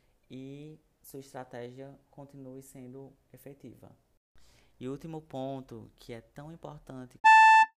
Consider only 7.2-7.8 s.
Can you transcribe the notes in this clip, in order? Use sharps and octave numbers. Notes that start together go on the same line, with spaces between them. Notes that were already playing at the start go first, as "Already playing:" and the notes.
A5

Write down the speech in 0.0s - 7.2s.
e sua estratégia continue sendo efetiva. E o último ponto, que é tão importante